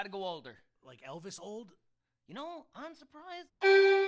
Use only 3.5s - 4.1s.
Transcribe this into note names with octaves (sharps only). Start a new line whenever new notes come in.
G4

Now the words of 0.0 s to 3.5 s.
to go older. Like Elvis old? You know, I'm surprised